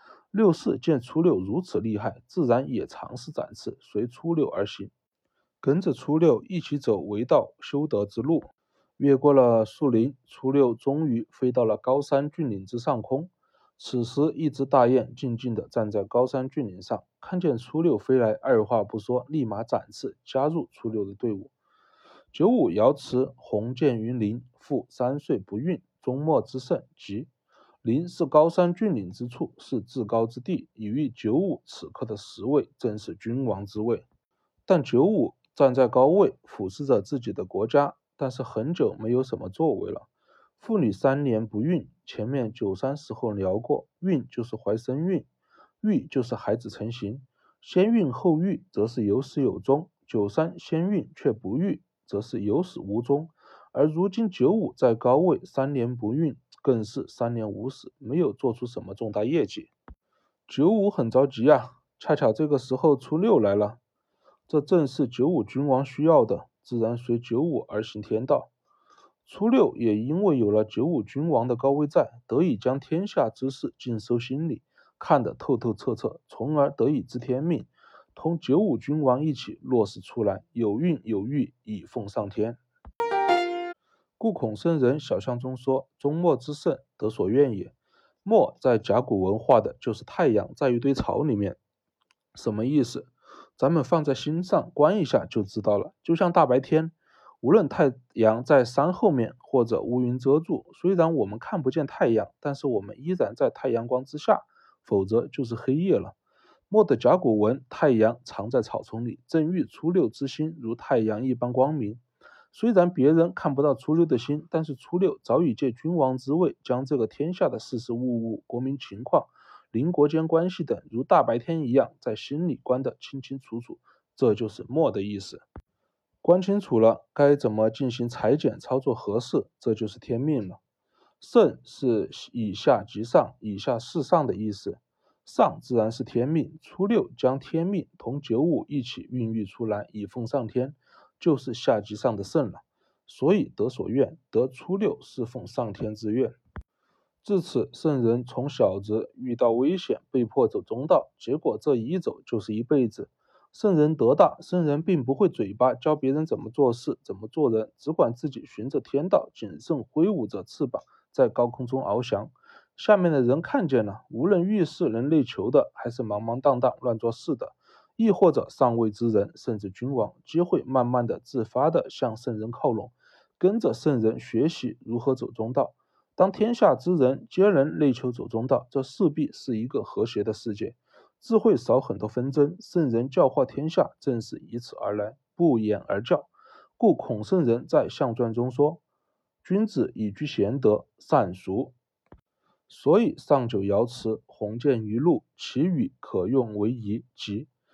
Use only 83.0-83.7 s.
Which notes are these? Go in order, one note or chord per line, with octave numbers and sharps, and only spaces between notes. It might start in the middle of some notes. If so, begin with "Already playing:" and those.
Already playing: A#4
G4
F4 F5